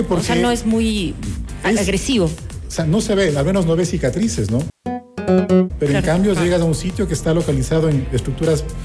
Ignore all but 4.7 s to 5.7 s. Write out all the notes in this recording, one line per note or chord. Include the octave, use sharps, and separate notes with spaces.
B3
G#3
F#3
G#3
F#3